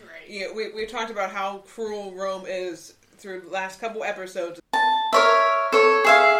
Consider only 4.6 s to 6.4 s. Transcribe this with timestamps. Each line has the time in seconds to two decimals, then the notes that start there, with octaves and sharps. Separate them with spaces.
4.73 A5
5.13 A#4 C#5 E5
5.72 A4 C#5
6.05 G#4 E5 F5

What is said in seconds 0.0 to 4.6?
Right. you know, we we talked about how cruel Rome is through the last couple episodes,